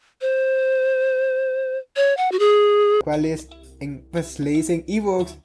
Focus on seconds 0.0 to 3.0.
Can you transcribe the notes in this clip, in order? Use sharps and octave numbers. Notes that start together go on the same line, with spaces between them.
C5
C#5
F#5
F#4
G#4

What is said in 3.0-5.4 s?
cual es pues le dicen Evox,